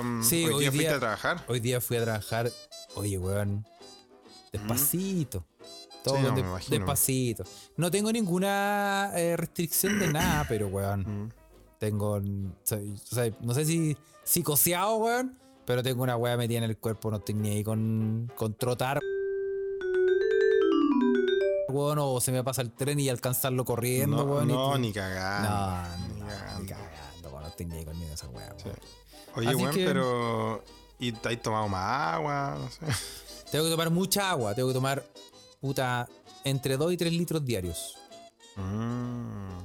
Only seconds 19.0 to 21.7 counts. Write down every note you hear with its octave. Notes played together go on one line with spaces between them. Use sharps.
G4
F#4
F#4
G4
A4
G4
A4
G4
E4
D4
C#4
B3
G4
F#4
G4
D5